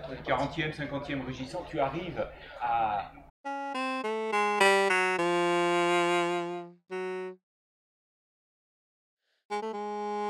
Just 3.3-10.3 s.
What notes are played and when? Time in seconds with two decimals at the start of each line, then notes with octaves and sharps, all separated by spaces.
3.45 C#4
3.74 C4
4.04 A3
4.32 G#3
4.60 G3
4.90 F#3
5.18 F3
6.91 F#3
9.51 G#3
9.62 A3
9.73 G#3